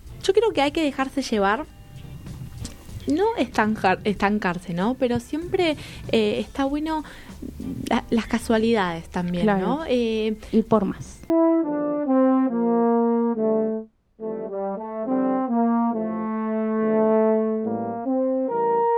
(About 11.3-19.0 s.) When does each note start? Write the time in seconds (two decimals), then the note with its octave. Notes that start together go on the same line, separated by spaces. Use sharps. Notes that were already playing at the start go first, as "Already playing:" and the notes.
Already playing: E4
11.63 E2 D3 F3 D4
12.07 C4
12.49 A#1 A#2 F3 A#3
13.34 E2 D3 G3 A3
14.21 F2 E3 G3 A3
14.49 G3
14.77 A3
15.06 F2 D3 G3 C4
15.49 A#3
15.92 A1 A2 F3 A3
16.78 E2 D3 F3
17.63 A1 A2 E3 G3 A#3
18.06 C4
18.49 A1 A2 E3 G3 A#4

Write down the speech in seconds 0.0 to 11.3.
yo creo que hay que dejarse llevar. No estancar, estancarse, ¿no? Pero siempre eh, está bueno la- las casualidades también, Claro. ¿no? Eh, Y por más.